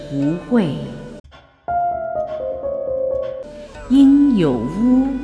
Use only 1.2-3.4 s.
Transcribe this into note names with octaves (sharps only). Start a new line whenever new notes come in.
F5
E5
D#5
C5
C5
C#5
C5
C#5